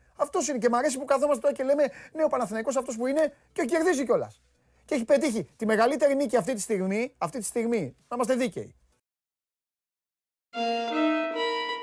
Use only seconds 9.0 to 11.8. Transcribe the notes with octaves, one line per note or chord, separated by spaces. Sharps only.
A#3 F5
D#4 E5
A#4 B5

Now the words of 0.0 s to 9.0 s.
Αυτός είναι και μου αρέσει που καθόμαστε τώρα και λέμε Ναι, ο Παναθηναϊκός αυτός που είναι και κερδίζει κιόλας. Και έχει πετύχει τη μεγαλύτερη νίκη αυτή τη στιγμή, αυτή τη στιγμή, να είμαστε δίκαιοι.